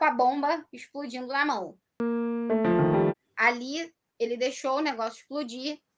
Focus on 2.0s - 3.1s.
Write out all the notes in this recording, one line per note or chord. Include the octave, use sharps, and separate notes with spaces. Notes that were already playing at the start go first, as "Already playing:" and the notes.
Already playing: A#3
A3
F3
D#3
G3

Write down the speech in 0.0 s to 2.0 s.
a bomba explodindo na mão.